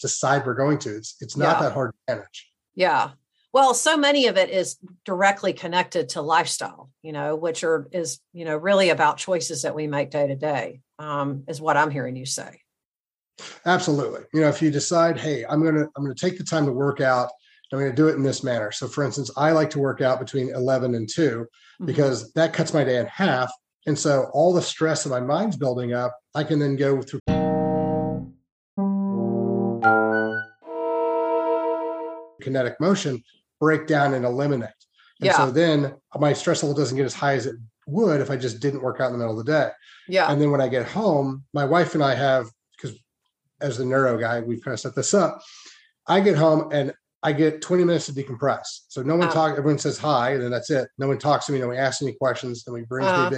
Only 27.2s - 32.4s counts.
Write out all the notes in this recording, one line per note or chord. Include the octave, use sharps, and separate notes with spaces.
E1 D#3 F#3 C4
G3
A#2
A2 G5 F6
F#6
E4 A#4